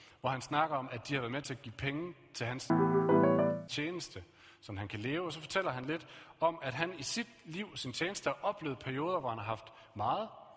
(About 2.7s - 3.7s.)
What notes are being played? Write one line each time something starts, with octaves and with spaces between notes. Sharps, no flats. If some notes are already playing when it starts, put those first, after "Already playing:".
Already playing: A2 E3 B3
G4
G4
A2 E3 G3 B3 B4
C#5
D5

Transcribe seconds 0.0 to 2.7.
hvor han snakker om, at de har været med til at give penge til hans